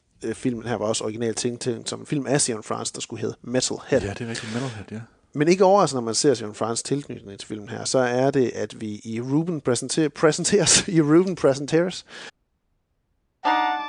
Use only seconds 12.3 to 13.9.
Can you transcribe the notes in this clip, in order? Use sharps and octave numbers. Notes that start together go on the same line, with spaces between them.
D4 D#4 F#5 A5 A#5 C6 D6